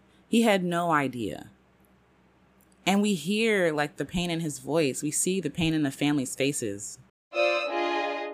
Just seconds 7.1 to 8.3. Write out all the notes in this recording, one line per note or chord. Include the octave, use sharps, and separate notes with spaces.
F4 C5 D5 D#6 E6
D4 F4 G#4 D#5